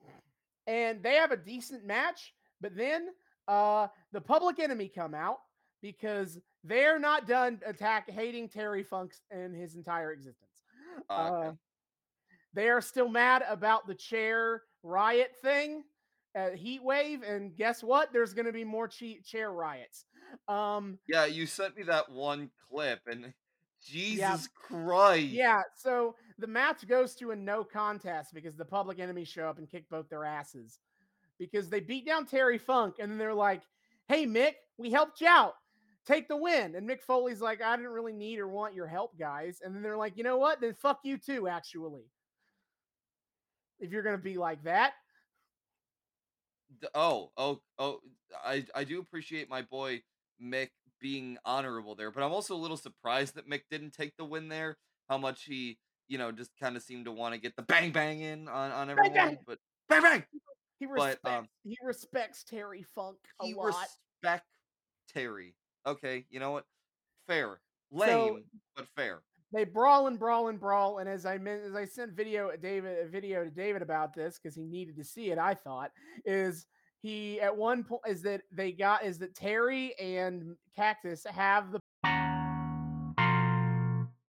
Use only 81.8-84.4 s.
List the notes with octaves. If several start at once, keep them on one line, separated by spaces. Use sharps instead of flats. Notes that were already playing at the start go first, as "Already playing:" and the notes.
D#2 C#4 F#5 A5 A#5
B2 F3 A4 F5 A#5 C6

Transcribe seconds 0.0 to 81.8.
and they have a decent match but then uh the public enemy come out because they're not done attack hating terry funk and his entire existence Uh, uh, okay. they are still mad about the chair riot thing uh, heat wave and guess what there's going to be more che- chair riots um yeah, you sent me that one clip, and Jesus Christ. yeah so the match goes to a no contest because the public enemy show up and kick both their asses because they beat down Terry Funk and then they're like, "Hey Mick, we helped you out. Take the win." And Mick Foley's like, "I didn't really need or want your help, guys." And then they're like, "You know what? Then fuck you too, actually." If you're going to be like that. Oh, oh, oh! I I do appreciate my boy Mick being honorable there, but I'm also a little surprised that Mick didn't take the win there. How much he, you know, just kind of seemed to want to get the bang bang in on on everyone, bang! but bang bang. He But, respects um, he respects Terry Funk a He lot. respect Terry. Okay, you know what? Fair, So- lame, but fair. they brawl and brawl and brawl. And as I meant, as I sent video David a video to David about this because he needed to see it, I thought is he at one point is that they got is that Terry and Cactus have the